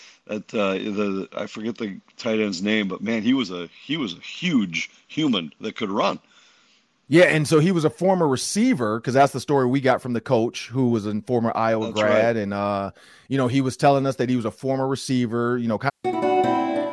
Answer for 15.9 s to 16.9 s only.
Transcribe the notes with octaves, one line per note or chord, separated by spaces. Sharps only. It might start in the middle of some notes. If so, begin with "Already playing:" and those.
F#4
E4
D4 F#4
C4 E4
D4